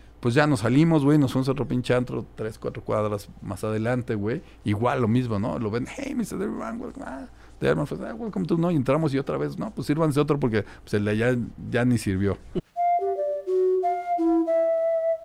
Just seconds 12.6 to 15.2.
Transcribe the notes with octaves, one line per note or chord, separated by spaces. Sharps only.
F5
G4
D5
F#4
F5
E4
E5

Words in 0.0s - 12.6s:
Pues ya nos salimos, güey, nos fuimos a otro pinche antro, tres, cuatro cuadras más adelante, güey. Igual lo mismo, ¿no? Lo ven, hey, Mr. Bang, welcome, ah, Pues, ah, welcome to, ¿no? Y entramos y otra vez, no, pues sírvanse otro porque pues, el de allá ya ni sirvió,